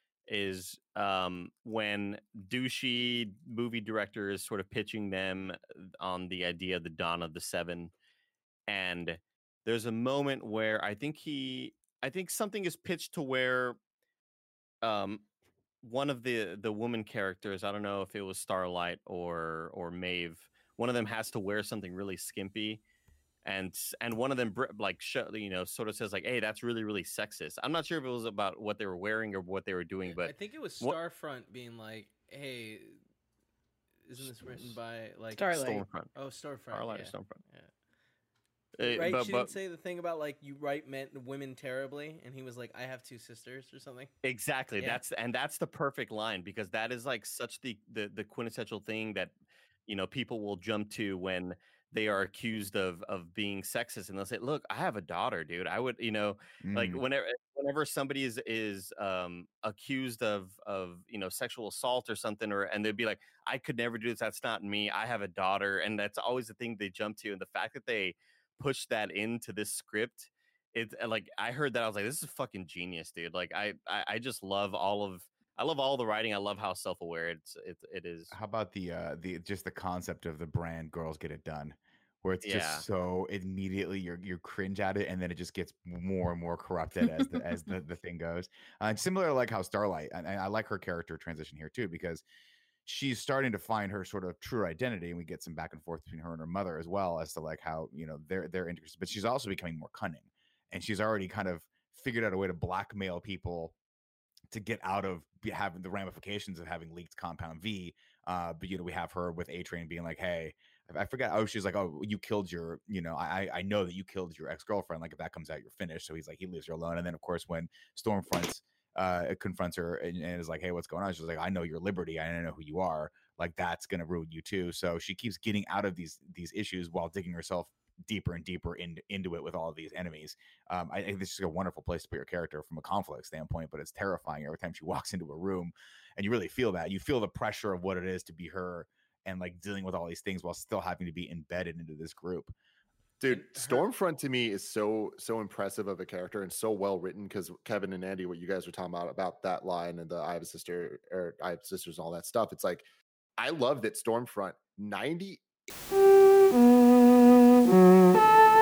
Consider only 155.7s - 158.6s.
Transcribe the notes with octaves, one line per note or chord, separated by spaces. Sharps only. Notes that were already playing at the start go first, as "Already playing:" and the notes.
G4
B3
F#3
A4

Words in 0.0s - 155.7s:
is um, when douchey movie director is sort of pitching them on the idea of the dawn of the seven and there's a moment where i think he I think something is pitched to where um one of the the woman characters, I don't know if it was Starlight or or Maeve, one of them has to wear something really skimpy and and one of them like you know sort of says like hey that's really really sexist. I'm not sure if it was about what they were wearing or what they were doing but i think it was starfront what, being like hey isn't this written by like starlight. Stormfront. Oh starfront starlight yeah. stormfront. Yeah uh, right? But, she but, didn't say the thing about like you write men women terribly, and he was like, "I have two sisters" or something. Exactly. Yeah. That's and that's the perfect line because that is like such the the the quintessential thing that you know people will jump to when they are accused of of being sexist and they'll say look i have a daughter dude i would you know like Mm. whenever whenever somebody is is um accused of of you know sexual assault or something or and they'd be like i could never do this that's not me i have a daughter and that's always the thing they jump to and the fact that they push that into this script it's uh, like i heard that i was like this is fucking genius dude like i i, I just love all of i love all the writing i love how self-aware it's it, it is How about the uh the just the concept of the brand girls get it done where it's Yeah. just so immediately you're you cringe at it and then it just gets more and more corrupted as the as the, the thing goes. Uh, similar to like how Starlight and, and I like her character transition here too because she's starting to find her sort of true identity and we get some back and forth between her and her mother as well as to like how you know they're they're interested but she's also becoming more cunning and she's already kind of figured out a way to blackmail people to get out of having the ramifications of having leaked compound V. Uh, but you know, we have her with A Train being like, "Hey, I forget." Oh, she's like, "Oh, you killed your, you know, I I- know that you killed your ex girlfriend. Like, if that comes out, you're finished." So he's like, he leaves her alone. And then, of course, when Stormfront uh confronts her and, and is like, "Hey, what's going on?" She's like, "I know your liberty. I know who you are. Like, that's gonna ruin you too." So she keeps getting out of these these issues while digging herself deeper and deeper in, into it with all of these enemies. Um, I think this is a wonderful place to put your character from a conflict standpoint, but it's terrifying every time she walks into a room and you really feel that. You feel the pressure of what it is to be her and like dealing with all these things while still having to be embedded into this group. Dude, Stormfront to me is so so impressive of a character and so well written because Kevin and Andy, what you guys were talking about about that line and the I have a sister or I have sisters and all that stuff. It's like I love that Stormfront 98%